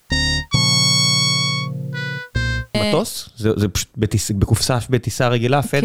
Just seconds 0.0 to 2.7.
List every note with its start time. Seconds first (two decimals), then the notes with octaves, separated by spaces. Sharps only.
0.11 D1 D2 C4 A#5
0.54 A#2 C#3 F3 C#6
1.94 B4
2.35 B1 A#2 C5